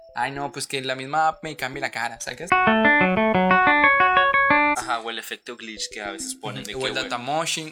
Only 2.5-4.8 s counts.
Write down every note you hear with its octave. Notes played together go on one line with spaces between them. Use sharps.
F#4
A3
D4
F#3
A3
F#3
F#4
D4
C#5
F#4
C#5
C#5
D4